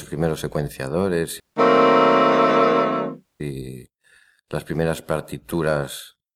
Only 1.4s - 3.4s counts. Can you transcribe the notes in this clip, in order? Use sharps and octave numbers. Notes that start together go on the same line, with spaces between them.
D#3 F#3 A3 A#3 C4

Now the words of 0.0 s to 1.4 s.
primeros secuenciadores